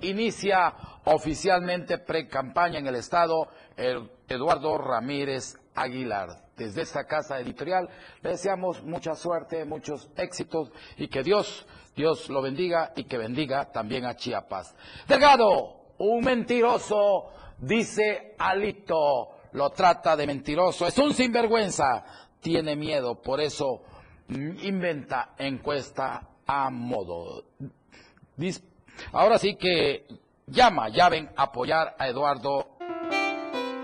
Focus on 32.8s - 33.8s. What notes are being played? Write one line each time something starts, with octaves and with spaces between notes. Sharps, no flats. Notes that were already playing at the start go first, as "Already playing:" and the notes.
Already playing: F4
E4
E4
D4 G4
C4 B4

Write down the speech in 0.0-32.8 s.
inicia oficialmente pre-campaña en el Estado Eduardo Ramírez Aguilar. Desde esta casa editorial le deseamos mucha suerte, muchos éxitos y que Dios, Dios lo bendiga y que bendiga también a Chiapas. Delgado, un mentiroso, dice Alito, lo trata de mentiroso, es un sinvergüenza, tiene miedo, por eso inventa encuesta a modo. Ahora sí que llama, ya ven, apoyar a Eduardo